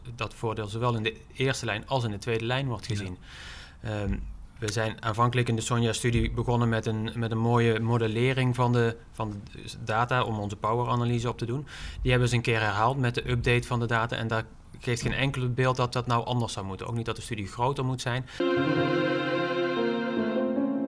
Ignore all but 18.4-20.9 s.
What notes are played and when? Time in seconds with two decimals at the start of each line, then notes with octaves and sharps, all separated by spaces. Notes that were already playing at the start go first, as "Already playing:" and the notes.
Already playing: F3 C4 C#4 F4 C5
18.56 C#3
18.66 D#3
18.77 C#3
18.96 D#3
19.36 F3
19.77 A#3
20.17 A3
20.36 C4
20.56 C#4